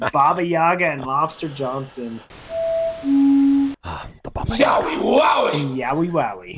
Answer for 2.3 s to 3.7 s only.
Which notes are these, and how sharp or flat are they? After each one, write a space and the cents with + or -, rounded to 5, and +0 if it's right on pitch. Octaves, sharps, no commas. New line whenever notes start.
E5 +0
C#4 +0